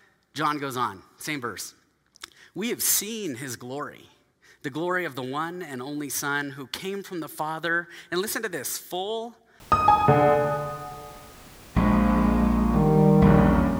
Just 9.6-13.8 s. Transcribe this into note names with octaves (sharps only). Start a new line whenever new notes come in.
D#6
G#5
D3
A#1 F3 G#3
D#3 G3
A#1 E2 C#3